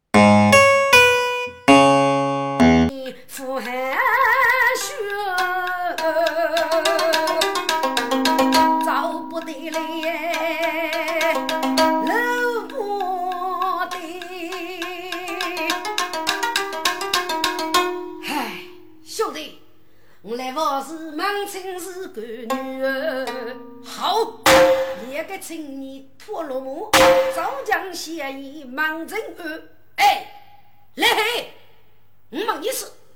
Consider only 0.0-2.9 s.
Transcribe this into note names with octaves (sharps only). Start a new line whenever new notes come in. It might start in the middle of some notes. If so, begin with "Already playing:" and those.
G#2
C#5
B4
C#3
E2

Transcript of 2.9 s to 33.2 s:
富汗血，找不得来搂不兄弟，我来我是满清是个女儿，好。一个青年脱了帽，早将嫌疑忙正案。哎，来嘿，我问你是，